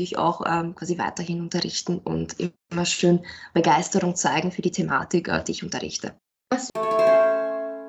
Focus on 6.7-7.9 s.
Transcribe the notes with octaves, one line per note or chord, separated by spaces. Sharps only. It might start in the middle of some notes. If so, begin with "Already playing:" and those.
A3
C#5
E4
C5
C#4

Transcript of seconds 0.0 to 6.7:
ich auch ähm, quasi weiterhin unterrichten und immer schön Begeisterung zeigen für die Thematik, äh, die ich unterrichte. Was